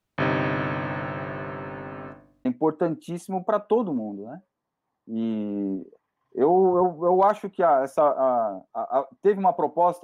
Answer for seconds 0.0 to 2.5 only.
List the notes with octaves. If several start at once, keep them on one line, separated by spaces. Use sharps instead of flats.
G1 C3 D#4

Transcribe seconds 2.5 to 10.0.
importantíssimo para todo mundo, né? E Eu, eu, eu acho que a, essa, a, a, teve uma proposta